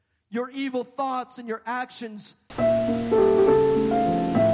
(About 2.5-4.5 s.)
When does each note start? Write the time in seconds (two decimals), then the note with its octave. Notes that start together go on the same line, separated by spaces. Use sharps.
2.58 A#2 E5
2.88 A#3
3.12 A4
3.17 G3 G4
3.38 G4
3.47 C#3 A4
3.76 A3
3.91 F5
4.05 F3
4.35 A2 E5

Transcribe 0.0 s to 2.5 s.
your evil thoughts and your actions